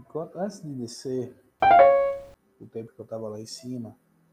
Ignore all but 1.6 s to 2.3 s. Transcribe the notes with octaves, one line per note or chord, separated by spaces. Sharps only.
G5
F5
C#5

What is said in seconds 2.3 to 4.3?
o tempo que eu tava lá em cima,